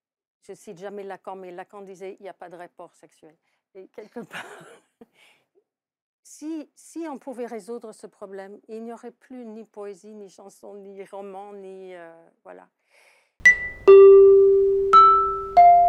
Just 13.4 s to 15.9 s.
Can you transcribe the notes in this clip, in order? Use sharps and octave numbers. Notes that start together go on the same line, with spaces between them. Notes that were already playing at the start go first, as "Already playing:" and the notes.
B6
G4
E6
F5